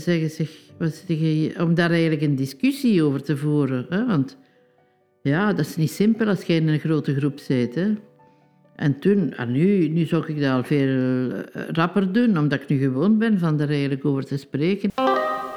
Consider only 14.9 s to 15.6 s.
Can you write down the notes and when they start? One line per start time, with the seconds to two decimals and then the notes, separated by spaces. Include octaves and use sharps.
14.98 C4
15.07 G4
15.16 D#5